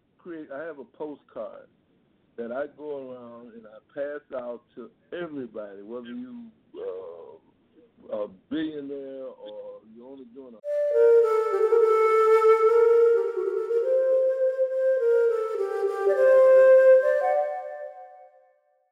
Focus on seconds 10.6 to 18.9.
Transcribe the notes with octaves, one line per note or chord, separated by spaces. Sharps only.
D5
A#4
A4
G4
A4
A#4
A4
A#4
G4
A4
F#4
G4
A4
A#4
C5
C5
A#4
A4
G4
G4
D5
C5
D5
F#5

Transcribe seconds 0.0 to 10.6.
create, I have a postcard that I go around and I pass out to everybody, whether you uh, a billionaire or you're only doing a